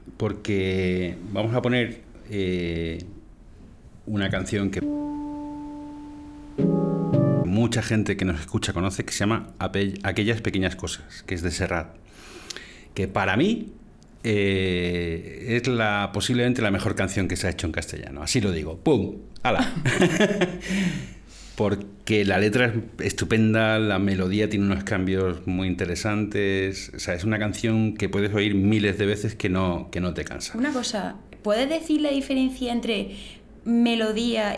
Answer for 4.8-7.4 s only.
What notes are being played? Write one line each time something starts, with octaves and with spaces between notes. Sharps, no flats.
D4
E3 F#3 G3 C#4 G#4
A#2 C#3 F#3 C#4 E4 D5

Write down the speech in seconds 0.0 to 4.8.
Porque vamos a poner eh, una canción que